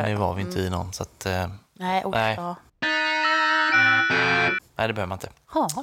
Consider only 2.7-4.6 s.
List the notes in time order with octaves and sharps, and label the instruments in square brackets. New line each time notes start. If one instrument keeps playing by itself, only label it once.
[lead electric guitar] D#4 [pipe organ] F#6 G6 [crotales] A6 B6
[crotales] E6 A#6 E7
[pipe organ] A2 C4 A6 [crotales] F#6 D7
[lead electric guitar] F2 [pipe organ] B2 G#5 G6